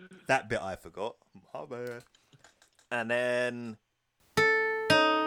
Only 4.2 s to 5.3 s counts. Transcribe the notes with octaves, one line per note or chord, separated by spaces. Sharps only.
A4
D#4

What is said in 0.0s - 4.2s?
that bit I forgot. My bad. And then,